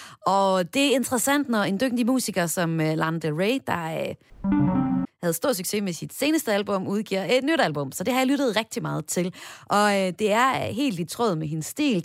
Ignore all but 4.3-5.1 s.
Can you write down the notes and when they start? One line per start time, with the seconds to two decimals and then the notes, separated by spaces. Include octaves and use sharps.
4.44 G3
4.52 D4
4.60 C#3
4.67 F#3
4.75 C4